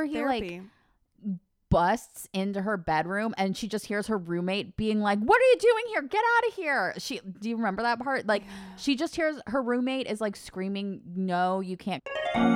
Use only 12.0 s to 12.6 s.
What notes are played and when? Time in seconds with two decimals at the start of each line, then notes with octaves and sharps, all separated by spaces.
12.06 C#5
12.15 D#5
12.25 F5
12.34 F3 A#3 C#4 F#5